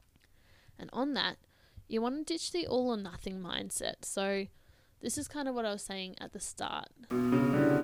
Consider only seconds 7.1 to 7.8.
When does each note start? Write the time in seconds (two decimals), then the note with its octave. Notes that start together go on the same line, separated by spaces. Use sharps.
7.11 B2 B3
7.32 C#3
7.53 D3 E4 G4 D5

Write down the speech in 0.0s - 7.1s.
And on that, you want to ditch the all or nothing mindset. So, this is kind of what I was saying at the start